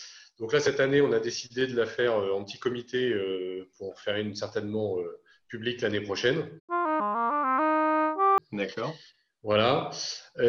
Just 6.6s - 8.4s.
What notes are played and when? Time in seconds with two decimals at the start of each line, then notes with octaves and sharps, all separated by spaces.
6.71 F4
6.86 D#4
7.00 G#3
7.15 A#3
7.30 D4
7.44 C4
7.59 D#4
8.18 G4